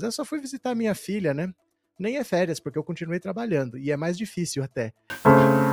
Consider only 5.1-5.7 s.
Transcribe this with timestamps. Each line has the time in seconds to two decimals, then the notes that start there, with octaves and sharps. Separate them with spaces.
5.25 C#3 A3 C4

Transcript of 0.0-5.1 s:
Eu só fui visitar minha filha, né? Nem é férias, porque eu continuei trabalhando. E é mais difícil até,